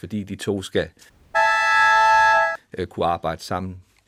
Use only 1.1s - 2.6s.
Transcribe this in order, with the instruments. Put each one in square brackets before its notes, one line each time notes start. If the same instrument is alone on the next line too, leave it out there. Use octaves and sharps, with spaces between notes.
[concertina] E5 G#5 A5